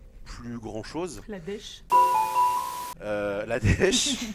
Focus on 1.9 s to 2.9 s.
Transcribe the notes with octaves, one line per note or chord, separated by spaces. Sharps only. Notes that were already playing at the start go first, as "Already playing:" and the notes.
F#4 A4 C5 B5
A5
B5
C6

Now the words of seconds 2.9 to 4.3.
Euh, la dèche.